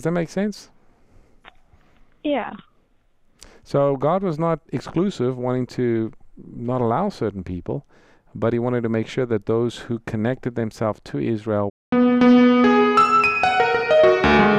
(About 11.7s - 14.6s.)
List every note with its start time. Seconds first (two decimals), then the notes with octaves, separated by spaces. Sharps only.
11.92 B3
12.21 B3
12.64 G#4
12.97 E6
13.24 D#7
13.43 F#5
13.60 A#4
13.74 A#4
13.91 D#5
14.03 F#4
14.24 D2
14.39 G#3